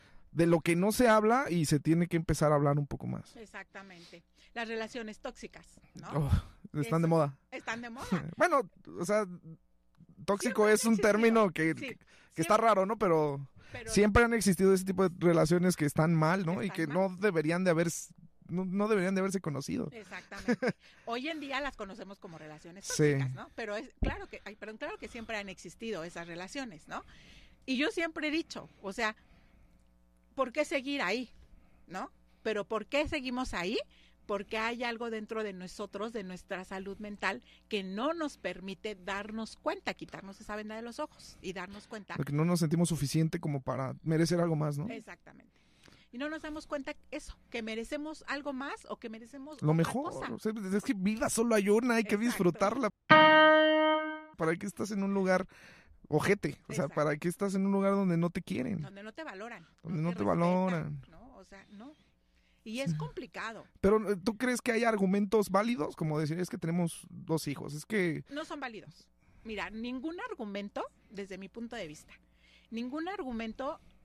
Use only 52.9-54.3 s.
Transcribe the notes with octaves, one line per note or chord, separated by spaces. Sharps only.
D#4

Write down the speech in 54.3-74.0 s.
¿Para qué estás en un lugar ojete? O sea, Exacto. ¿para qué estás en un lugar donde no te quieren? donde no te valoran. Donde no te respetan, valoran. ¿no? O sea, no. Y es complicado. Pero eh, ¿tú crees que hay argumentos válidos? Como decir, es que tenemos dos hijos, es que... No son válidos. Mira, ningún argumento, desde mi punto de vista, ningún argumento